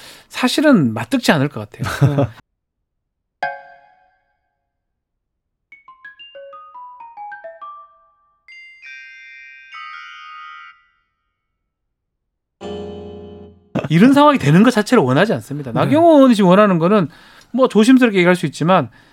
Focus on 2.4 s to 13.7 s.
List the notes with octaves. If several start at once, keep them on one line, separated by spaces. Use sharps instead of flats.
C#5 F5 F#5 G#5 G6 G#6
C#7
C6
G#6
F7
C#5
D#6
B5
A#5
G#5
G6
E5
D6
C7 F7
G6 A#6 D7 D#7
D#6 E6 B6 C#7 F7
F6 F#6
F2 G#2 G3 A#3 A5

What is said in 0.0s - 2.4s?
사실은 맞득지 않을 것 같아요.